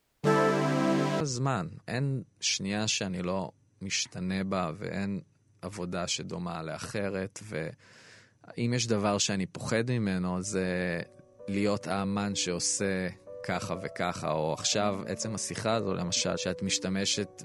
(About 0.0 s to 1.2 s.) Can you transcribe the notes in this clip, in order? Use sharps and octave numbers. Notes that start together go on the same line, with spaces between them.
D3 G3 C4 E4 A4